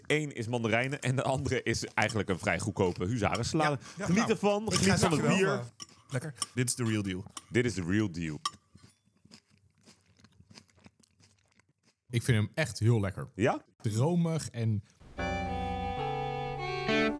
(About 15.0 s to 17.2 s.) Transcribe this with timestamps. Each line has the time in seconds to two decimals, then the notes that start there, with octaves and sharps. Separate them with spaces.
15.18 B1 F2 F#3 D5 G5
15.48 B3
15.97 C#3 A4 G#5
16.59 F#4 G4
16.89 A3 D4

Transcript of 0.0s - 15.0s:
Eén is mandarijnen en de andere is eigenlijk een vrij goedkope huzarensalade. Ja, Geniet nou, ervan, Ik ga geniet van het bier. Lekker. Dit is de real deal. Dit is de real deal. Ik vind hem echt heel lekker. Ja? Dromig en,